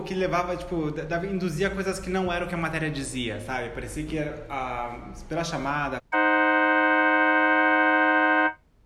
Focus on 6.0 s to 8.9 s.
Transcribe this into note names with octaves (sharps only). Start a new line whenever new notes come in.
D#4 C5 F#5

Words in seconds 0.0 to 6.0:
que levava, tipo, dava, induzia coisas que não eram o que a matéria dizia, sabe? Parecia que a, pela chamada,